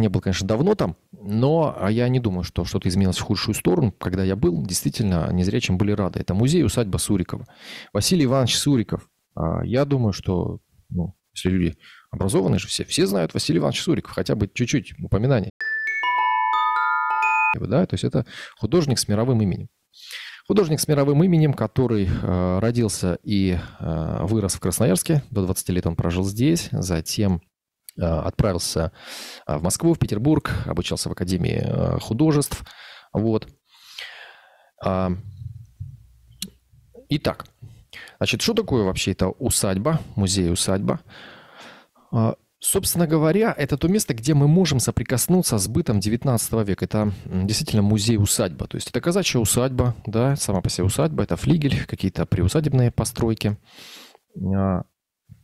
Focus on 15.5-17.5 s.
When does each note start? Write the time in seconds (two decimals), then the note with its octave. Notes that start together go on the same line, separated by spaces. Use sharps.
15.61 A6
15.87 C#7
16.03 B5
16.18 A5
16.53 D#6
16.76 F6
17.10 A5
17.23 D#7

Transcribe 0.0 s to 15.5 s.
не был, конечно, давно там, но я не думаю, что что-то изменилось в худшую сторону. Когда я был, действительно, незрячим были рады. Это музей-усадьба Сурикова. Василий Иванович Суриков. А, Я думаю, что ну, если люди образованные же все, все знают Василий Иванович Суриков, хотя бы чуть-чуть упоминания